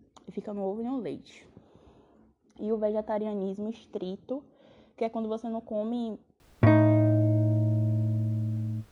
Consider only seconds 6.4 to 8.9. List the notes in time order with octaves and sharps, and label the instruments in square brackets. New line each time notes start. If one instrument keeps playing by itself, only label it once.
[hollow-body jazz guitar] A2 D#4